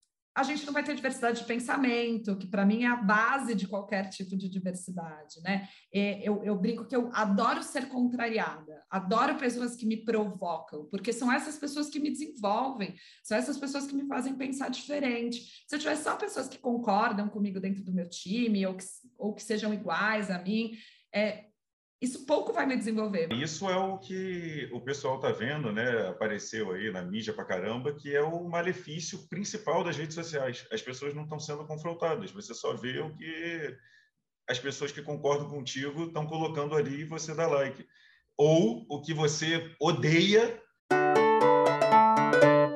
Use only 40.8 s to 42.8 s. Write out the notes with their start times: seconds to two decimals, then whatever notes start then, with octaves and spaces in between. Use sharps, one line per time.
40.91 D3 F#4
41.15 A3 A4
41.41 D3 B4
41.66 D3 E5
41.81 E5
41.92 A3
42.17 D3
42.33 B4
42.41 D3 D5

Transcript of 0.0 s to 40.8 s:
a gente não vai ter diversidade de pensamento, que para mim é a base de qualquer tipo de diversidade, né? É, eu, eu, brinco que eu adoro ser contrariada, adoro pessoas que me provocam, porque são essas pessoas que me desenvolvem, são essas pessoas que me fazem pensar diferente. Se eu tiver só pessoas que concordam comigo dentro do meu time, ou que, ou que sejam iguais a mim, é, isso pouco vai me desenvolver. Isso é o que o pessoal está vendo, né? Apareceu aí na mídia para caramba, que é o malefício principal das redes sociais. As pessoas não estão sendo confrontadas. Você só vê o que as pessoas que concordam contigo estão colocando ali e você dá like. Ou o que você odeia